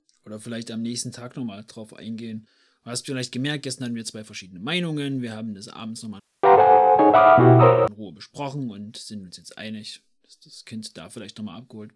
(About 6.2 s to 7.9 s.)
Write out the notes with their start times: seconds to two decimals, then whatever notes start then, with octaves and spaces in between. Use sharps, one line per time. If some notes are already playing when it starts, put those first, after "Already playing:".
6.43 G4 B4 F5 F#5 A#5 C6
6.57 A4 C5 F#5 G#5
6.99 D#4 G#4 C#5 G#5
7.14 E5 F#5 B5 D6 D#6 F6
7.38 B2 E4 F#4 G4
7.59 A#4 C5 C#5 A#5 D#6 E6